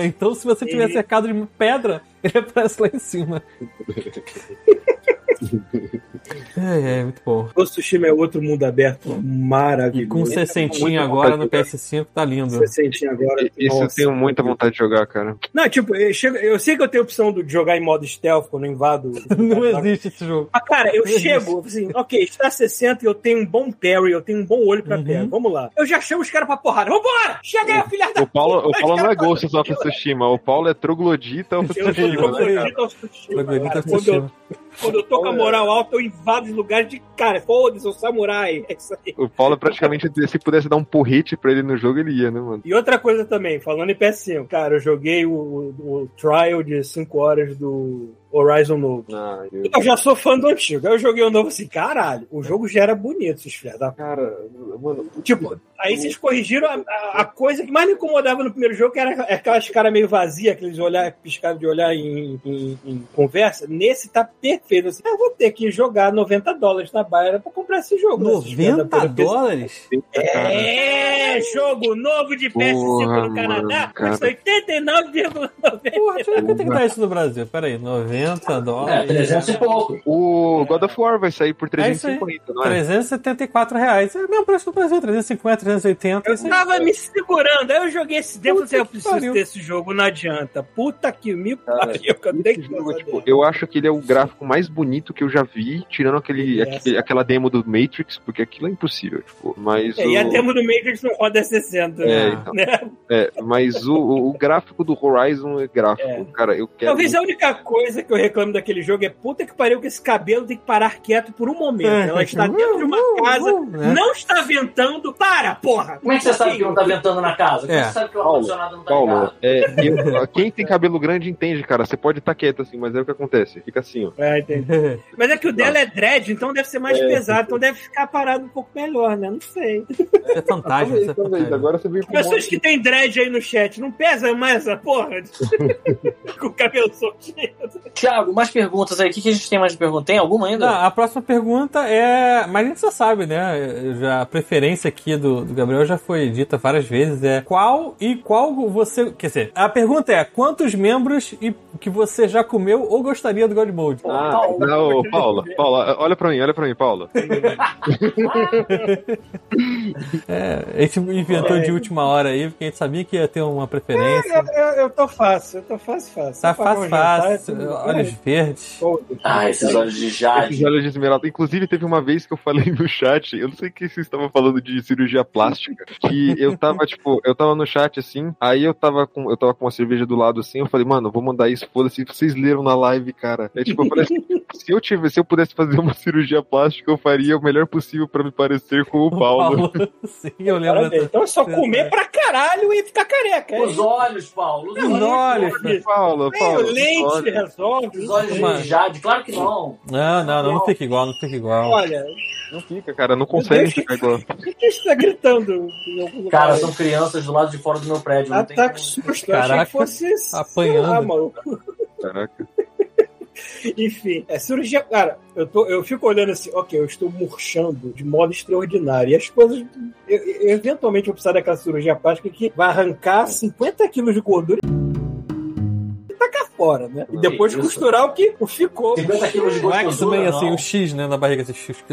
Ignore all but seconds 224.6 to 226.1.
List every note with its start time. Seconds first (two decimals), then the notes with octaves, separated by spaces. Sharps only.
224.63 C#2 D3
224.94 B1
225.29 D#4
225.57 G#2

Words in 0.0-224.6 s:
Então, se você tiver E- cercado de pedra, ele aparece lá em cima. é, é, muito bom. O Tsushima é outro mundo aberto maravilhoso. E com 60 muito agora no vontade de PS5 tá lindo. 60 agora. Isso eu nossa. tenho muita vontade de jogar, cara. Não, tipo, eu, chego- eu sei que eu tenho a opção de jogar em modo stealth quando eu invado. Não existe esse jogo. Mas, cara, eu Não chego, assim, ok, está 60 e eu tenho um bom parry, eu tenho um bom olho pra Uhum. pega. Vamos lá. Eu já chamo os caras pra porrada. Vambora! Chega aí, filha da O Paulo, o Paulo não é. Ghost of Tsushima, o Paulo é troglodita of Eu Tsushima. né, troglodita eu, Tsushima. quando eu tô com a moral alta, eu invado os lugares de cara. Foda-se, sou samurai. É isso aí. O Paulo praticamente, se pudesse dar um porrete pra ele no jogo, ele ia, né, mano? E outra coisa também, falando em PS5, cara, eu joguei o, o- o trial de 5 horas do Horizon novo. Ah, eu... Eu já sou fã do antigo. Aí eu joguei o novo assim, caralho, o jogo já era bonito, esses filhos da Cara, mano, Tipo, aí vocês corrigiram a, a- a coisa que mais me incomodava no primeiro jogo, que era aquelas caras meio vazias, aqueles olhar, piscados de olhar em, em- em conversa. Nesse tá perfeito. Assim, eu vou ter que jogar 90 dólares na Baia pra comprar esse jogo. né? Esses filhos da 90 puta, dólares? É, jogo novo de PS5 Porra, no Canadá, custa 89,90. Porra, deixa eu ver quanto é que tá isso no Brasil. Pera aí, 90 É, dólares. 300 e pouco. o God of War vai sair por É isso aí. 350, não é? 374 reais. É o mesmo preço do Brasil, 350, 380. Eu tava me segurando, aí eu joguei esse tempo e eu preciso pariu. desse jogo, não adianta. Puta que me pariu, que eu que jogo, tipo, eu acho que ele é o gráfico mais bonito que eu já vi, tirando aquele, aquele- aquela demo do Matrix, porque aquilo é impossível, tipo, mas É, o, e a demo do Matrix não roda 60, É, né? então. Né? é, mas o, o- o gráfico do Horizon é gráfico, É. cara, eu quero Talvez a única coisa que eu reclamo daquele jogo é puta que pariu que esse cabelo tem que parar quieto por um momento. É. Ela está dentro de uma Uh, casa, uh, né? não está ventando. Para, porra! Como é que você sabe que não tá ventando na casa? Como É. é. você sabe que o ar-condicionado não tá Paulo, ligado? é, eu- quem tem cabelo grande entende, cara. Você pode estar quieto assim, mas é o que acontece. Fica assim, ó. É, entendi. Mas é que o dela é dread, então deve ser mais É. pesado, então deve ficar parado um pouco melhor, né? Não sei. É fantástico. É. Agora você veio com Pessoas monte que tem dread aí no chat, não pesa mais essa porra? Com o cabelo soltinho. Tiago, mais perguntas aí. O que, que a gente tem mais de pergunta? Tem alguma ainda? Não, a próxima pergunta é. Mas a gente já sabe, né? Já, a preferência aqui do, do Gabriel já foi dita várias vezes. É qual e qual você. Quer dizer, a pergunta é: quantos membros e que você já comeu ou gostaria do God Mode? Ah, não, Paula, Paula, olha pra mim, olha pra mim, Paula. É, a gente inventou de última hora aí, porque a gente sabia que ia ter uma preferência. Eu, eu, eu tô fácil, eu tô fácil, fácil. Tá fácil, jantar, fácil. bem. Olhos verdes. Ah, esses olhos de Esses jade. olhos de esmeralda. Inclusive, teve uma vez que eu falei no chat, eu não sei o que vocês estavam falando de cirurgia plástica, que eu tava, tipo, eu tava no chat assim, aí eu tava com, eu tava com uma cerveja do lado assim, eu falei, mano, eu vou mandar isso, foda-se, vocês leram na live, cara. É tipo, eu falei assim, se eu tivesse, se eu pudesse fazer uma cirurgia plástica, eu faria o melhor possível pra me parecer com o Paulo. Sim, eu lembro. Parabéns. Então é só comer pra caralho e ficar careca. Os olhos, Paulo. Os Os olhos. olhos. Paulo, Nem Paulo. o leite Os olhos Mano. de jade. Claro que não. Não, não, não, não fica igual, não fica igual. Olha, Não fica, cara, não consegue ficar igual. por que, que você tá gritando? Cara, são crianças do lado de fora do meu prédio. Não tem Ataque como- susto. Eu achei Caraca, que fosse. apanhando. lá. Caraca. Enfim, é cirurgia. Cara, eu, tô, eu fico olhando assim, ok, eu estou murchando de modo extraordinário. E as coisas. Eu, eu, eventualmente vou precisar daquela cirurgia plástica que vai arrancar 50 quilos de gordura